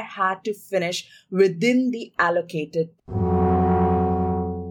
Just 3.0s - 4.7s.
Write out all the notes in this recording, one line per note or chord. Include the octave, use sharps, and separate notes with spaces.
F2 F#3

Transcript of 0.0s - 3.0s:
had to finish within the allocated